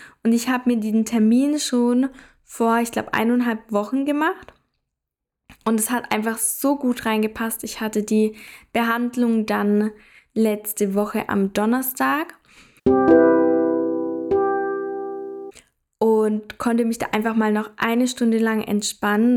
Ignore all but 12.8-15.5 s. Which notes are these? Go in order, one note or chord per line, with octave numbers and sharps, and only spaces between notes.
C4 G4
E4 B4
G4